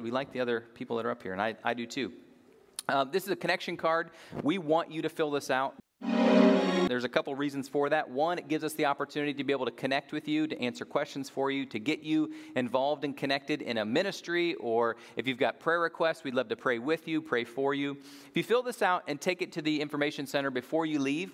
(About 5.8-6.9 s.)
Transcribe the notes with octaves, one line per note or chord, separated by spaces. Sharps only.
G3 A#3 C4 C#4 B4 D#5
F#3 C#4 F4 C#6 A#6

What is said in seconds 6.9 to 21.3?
There's a couple reasons for that. One, it gives us the opportunity to be able to connect with you, to answer questions for you, to get you involved and connected in a ministry, or if you've got prayer requests, we'd love to pray with you, pray for you. If you fill this out and take it to the information center before you leave,